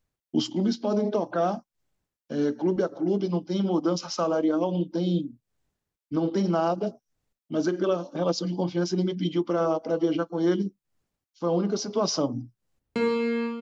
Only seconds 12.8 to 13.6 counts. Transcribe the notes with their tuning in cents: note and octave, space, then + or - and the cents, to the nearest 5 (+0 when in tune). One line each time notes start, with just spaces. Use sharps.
A#3 -5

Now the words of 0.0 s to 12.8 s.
os clubes podem tocar é, clube a clube, não tem mudança salarial, não tem, não tem nada, mas é pela relação de confiança ele me pediu para viajar com ele, foi a única situação.